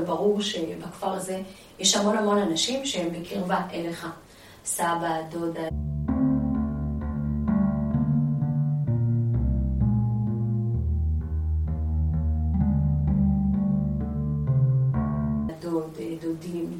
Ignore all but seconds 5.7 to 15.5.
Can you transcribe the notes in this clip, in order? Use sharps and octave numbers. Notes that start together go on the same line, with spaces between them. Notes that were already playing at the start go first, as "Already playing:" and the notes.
Already playing: D2
D2 C4
D2
D2
D2 G3
D3 A#3
D3
A#2
C2
A#2 G#3
A#2
D#2
D#2
D#2
D#2
G3
D3 G#3
D2 G3
D2
D3
C3
D2